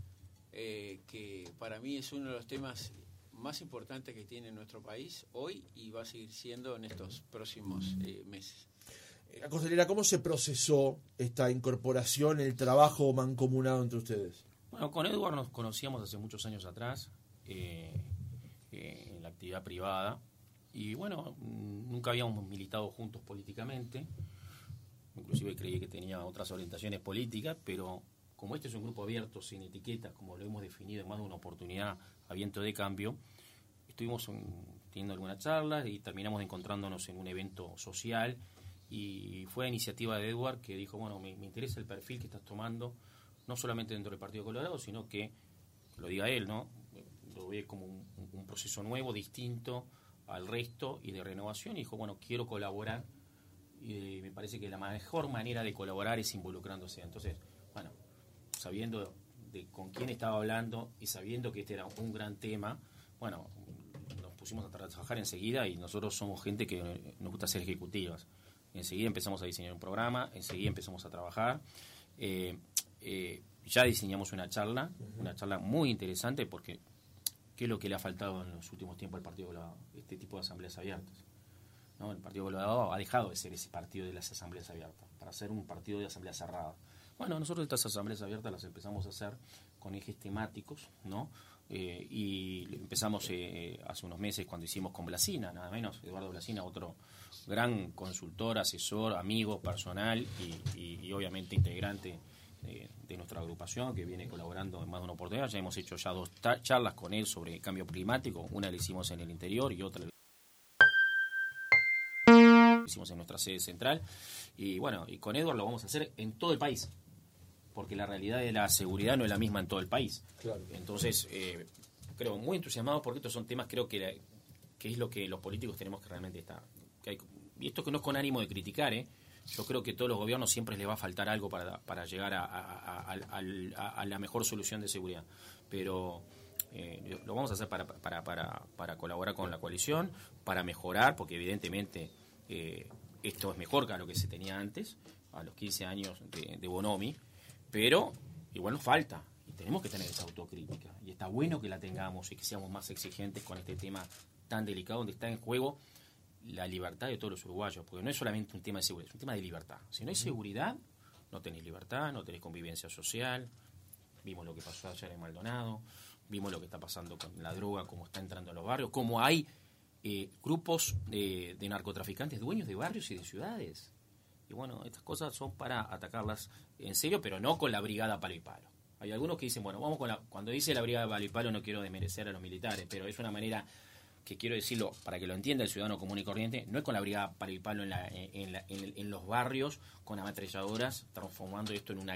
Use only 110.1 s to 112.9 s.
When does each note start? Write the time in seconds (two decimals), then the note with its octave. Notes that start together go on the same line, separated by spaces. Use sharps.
110.81 G6
111.72 C7
112.27 A#3